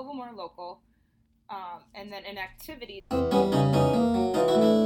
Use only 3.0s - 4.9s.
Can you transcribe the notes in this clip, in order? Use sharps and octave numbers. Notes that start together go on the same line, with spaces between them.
E2 C4
G3 B3 C#4
C#3 C#4 D#4
E2 C#4 D#4
A#3
F#3
E3 D#4 F4
E4 F#4
A2
D4 E4